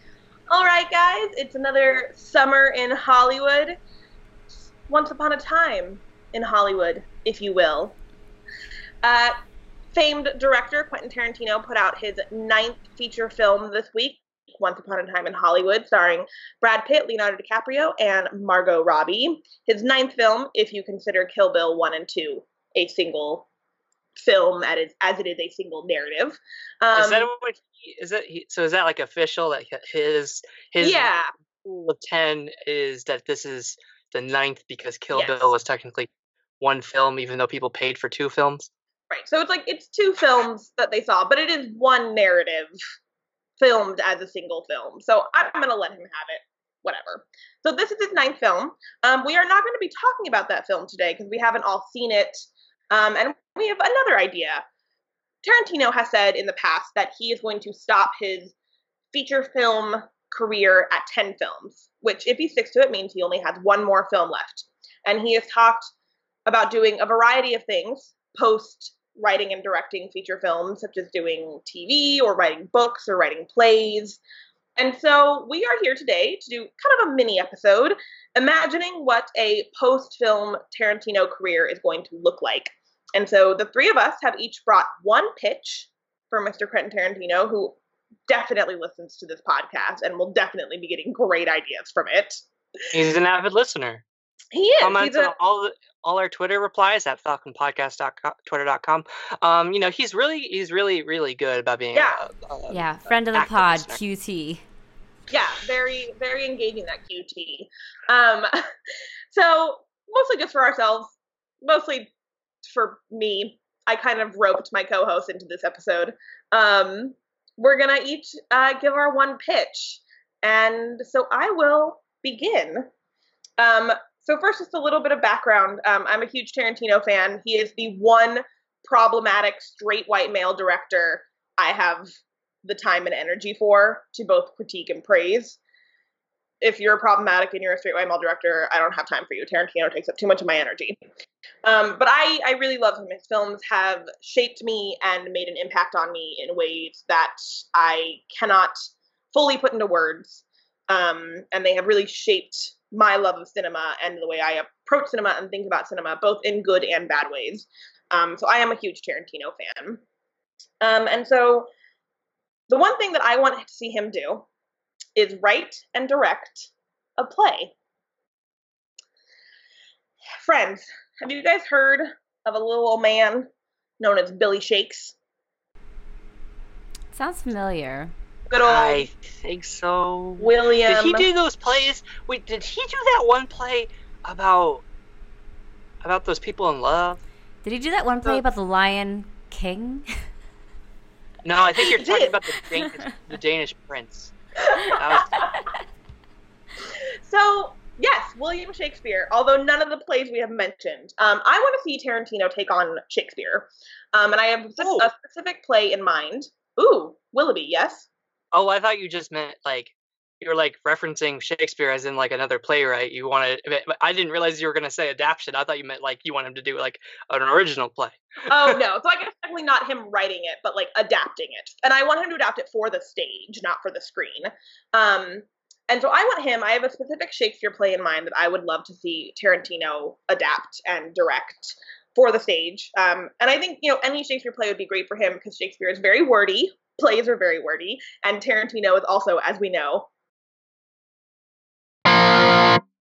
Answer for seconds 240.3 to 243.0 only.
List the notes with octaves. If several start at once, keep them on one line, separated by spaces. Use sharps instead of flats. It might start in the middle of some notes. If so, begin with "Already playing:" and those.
F3 A#3